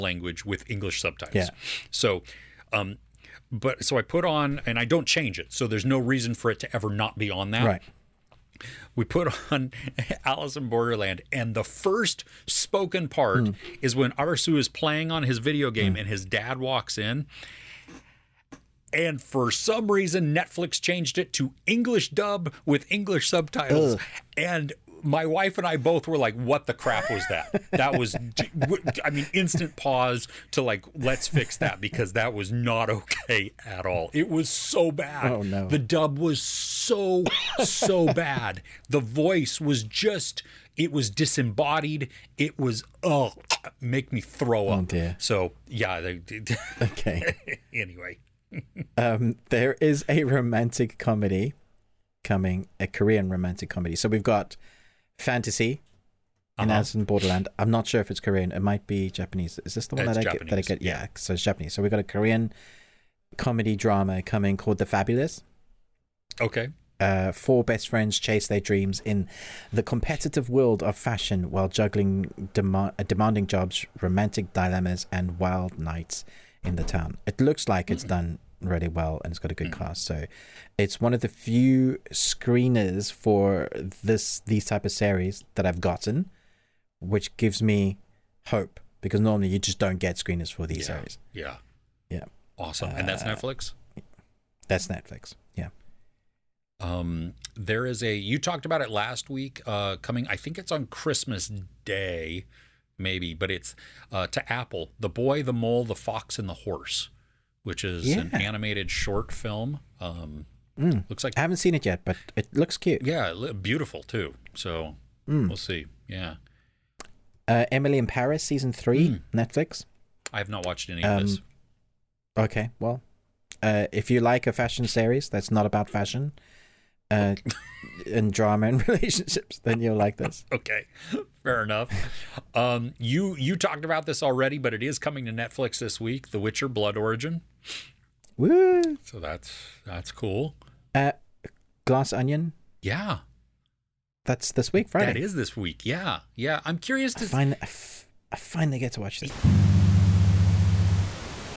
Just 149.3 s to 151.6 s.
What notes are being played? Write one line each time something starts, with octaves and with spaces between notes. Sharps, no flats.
E2 G2 D3 F3